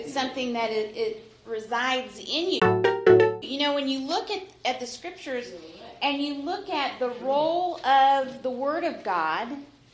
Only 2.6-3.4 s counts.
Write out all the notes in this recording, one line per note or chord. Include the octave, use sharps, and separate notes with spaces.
A2 F#3 F#4 A4
G4 A#4
A2 F#3 F#4 A4
A4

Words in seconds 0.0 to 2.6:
it's something that it, it resides in you.